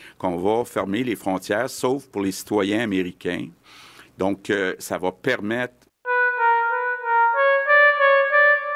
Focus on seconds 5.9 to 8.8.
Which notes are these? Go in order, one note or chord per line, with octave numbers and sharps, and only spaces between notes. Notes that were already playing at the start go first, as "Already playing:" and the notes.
B4
A#4
B4
A#4
C#5
D5
C#5
D5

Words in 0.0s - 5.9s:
qu'on va fermer les frontières, sauf pour les citoyens américains. Donc, ça va permettre